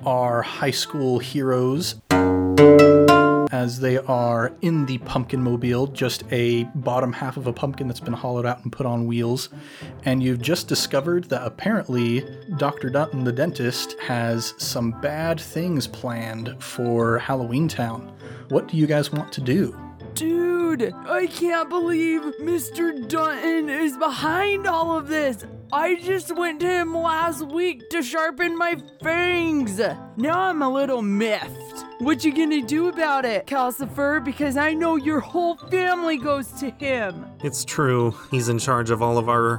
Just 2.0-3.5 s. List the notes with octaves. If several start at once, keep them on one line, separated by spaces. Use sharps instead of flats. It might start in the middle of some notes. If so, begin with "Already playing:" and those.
F#2
D3
E5
F4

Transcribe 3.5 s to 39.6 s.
as they are in the pumpkin mobile, just a bottom half of a pumpkin that's been hollowed out and put on wheels. And you've just discovered that apparently Dr. Dunton, the dentist, has some bad things planned for Halloween Town. What do you guys want to do? Dude, I can't believe Mr. Dunton is behind all of this. I just went to him last week to sharpen my fangs. Now I'm a little miffed. What you gonna do about it, Calcifer? Because I know your whole family goes to him. It's true, he's in charge of all of our